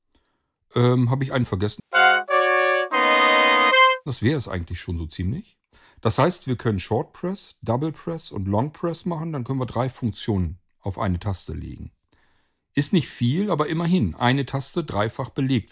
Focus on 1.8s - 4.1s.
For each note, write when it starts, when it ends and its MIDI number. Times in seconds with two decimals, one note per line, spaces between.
1.94 2.18 56
1.94 2.18 66
1.94 2.18 72
1.94 2.18 77
1.94 2.18 78
2.30 2.83 66
2.30 2.83 73
2.30 2.83 74
2.93 3.69 58
2.93 3.69 59
2.93 3.69 61
2.93 3.69 63
2.93 3.69 75
2.93 3.69 84
3.72 3.93 72
3.72 3.93 84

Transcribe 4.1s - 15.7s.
Das wäre es eigentlich schon so ziemlich. Das heißt, wir können Short Press, Double Press und Long Press machen. Dann können wir drei Funktionen auf eine Taste legen. Ist nicht viel, aber immerhin. Eine Taste dreifach belegt.